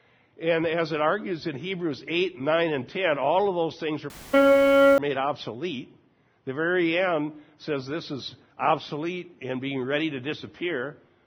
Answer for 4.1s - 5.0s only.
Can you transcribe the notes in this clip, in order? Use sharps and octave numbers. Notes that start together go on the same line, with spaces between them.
C#4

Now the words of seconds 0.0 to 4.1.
and as it argues in Hebrews 8, 9, and 10, all of those things are